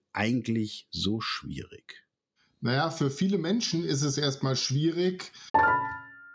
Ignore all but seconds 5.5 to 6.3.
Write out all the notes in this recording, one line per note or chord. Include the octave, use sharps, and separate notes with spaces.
A5 B5 F6 A6